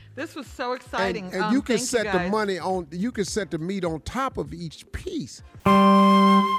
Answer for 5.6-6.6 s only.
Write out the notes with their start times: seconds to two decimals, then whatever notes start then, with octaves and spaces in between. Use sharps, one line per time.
5.66 G3 C6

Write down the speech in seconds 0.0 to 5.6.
This was so exciting. and Um, you can set the money on. You can set the meat on top of each piece